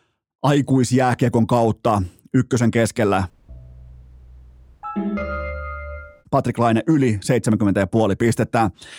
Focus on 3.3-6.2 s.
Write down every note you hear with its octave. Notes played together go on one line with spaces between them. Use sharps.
B1
G#5 E6
G3 G#3 E4
D2 C5 D5 D#6 F6 C7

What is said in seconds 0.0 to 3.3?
aikuisjääkiekon kautta ykkösen keskellä.